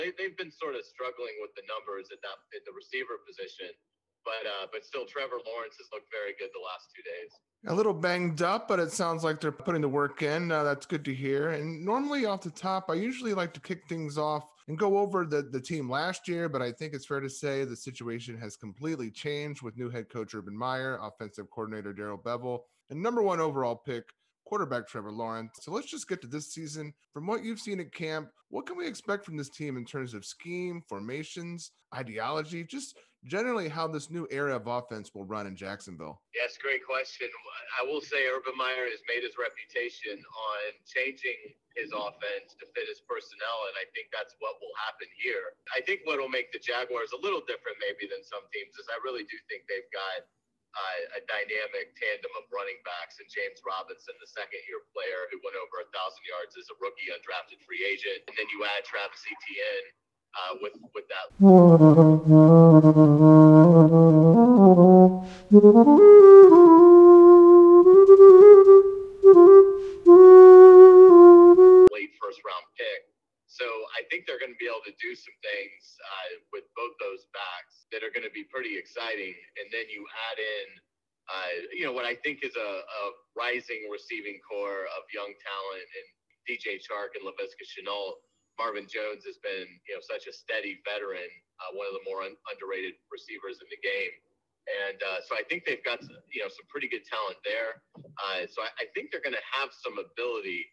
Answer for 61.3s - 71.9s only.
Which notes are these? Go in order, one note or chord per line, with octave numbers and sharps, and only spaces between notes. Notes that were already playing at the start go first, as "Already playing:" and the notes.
G3
F#3
F3
E3
D#3
D3
E3
D#3
D#3
E3
D#3
D#3
D#3
D3
D#3
F3
E3
D#3
E3
D#3
E3
A#3
B3
G3
F#3
F3
F#3
G#3
G#3
A#3
D4
G#4
G4
F#4
E4
F4
E4
F4
F#4
G4
G4
G4
F#4
G#4
G4
G4
G4
F4
G4
F4
F#4
F4
F#4